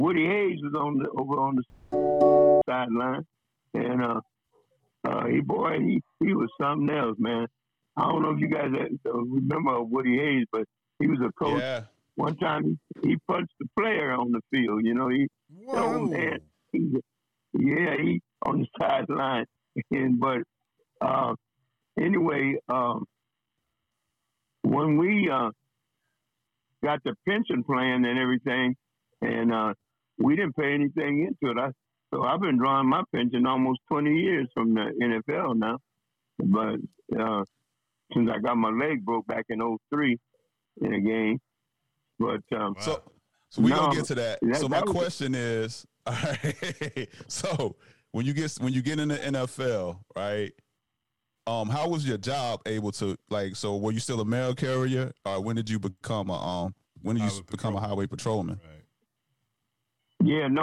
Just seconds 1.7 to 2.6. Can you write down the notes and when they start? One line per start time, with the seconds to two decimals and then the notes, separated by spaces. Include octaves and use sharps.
1.92 D3 F#4
2.20 D3 F#4